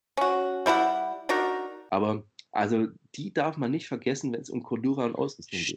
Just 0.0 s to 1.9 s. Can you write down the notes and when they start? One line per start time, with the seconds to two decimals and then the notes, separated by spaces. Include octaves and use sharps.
0.17 C#4 F#4
0.66 G3 E4 A#4 F#5
1.29 D4 D#4 F#4 A#4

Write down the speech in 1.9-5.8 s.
Aber also die darf man nicht vergessen, wenn es um Cordura und Ausrüstung geht.